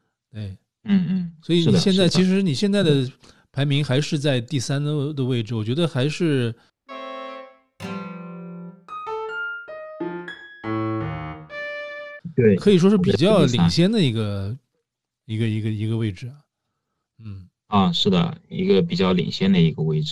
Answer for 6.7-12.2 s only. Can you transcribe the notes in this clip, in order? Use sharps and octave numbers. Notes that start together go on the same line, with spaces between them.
A3 C4 C#5 E5
F3 G3 B3
D#6
A4
F6
D#5
F3
G#6
A2
D#2
D5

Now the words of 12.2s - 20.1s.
对，可以说是比较领先的一个一个一个一个位置啊。嗯啊，是的，一个比较领先的一个位置。